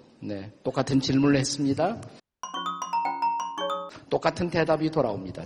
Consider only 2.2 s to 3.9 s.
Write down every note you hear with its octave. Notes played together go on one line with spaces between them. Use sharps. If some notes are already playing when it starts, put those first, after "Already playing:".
C6
C#4 F4 C5 C#6
D#6
C6
A#5
C#4 F4 C5 G5
A#5
C6
D#4 G#4 C#5 C#6
D#6